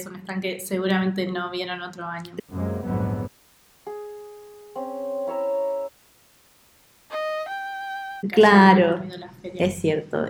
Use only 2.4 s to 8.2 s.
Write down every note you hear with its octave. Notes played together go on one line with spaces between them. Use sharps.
F#2 C3 G#3 A#3
A#1 F2 G#2 D3 F#3 B3
G#4
C4 C#4
E4 C#5 E5 A#5
D#5
G5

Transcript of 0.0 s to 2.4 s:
un stand que seguramente no vieron otro año.